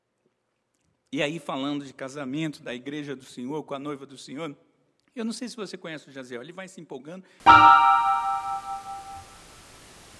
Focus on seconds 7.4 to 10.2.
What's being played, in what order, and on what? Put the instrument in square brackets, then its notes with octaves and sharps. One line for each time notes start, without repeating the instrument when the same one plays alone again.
[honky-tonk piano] G5 A#5 D6 E6 F6